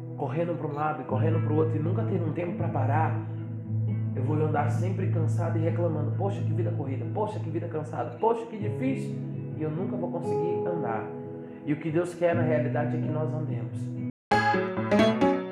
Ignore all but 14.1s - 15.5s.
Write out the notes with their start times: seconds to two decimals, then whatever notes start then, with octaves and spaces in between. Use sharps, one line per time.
14.31 A2 G#4
14.54 F#3
14.77 A2
14.91 G#3
14.99 B2 A3
15.21 F#3 C#4